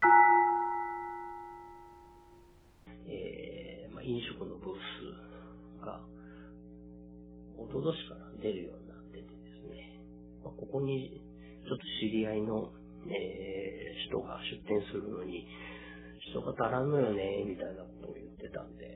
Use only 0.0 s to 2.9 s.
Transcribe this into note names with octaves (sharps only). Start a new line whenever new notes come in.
F4 G#5 A#5 E6 F#6 B6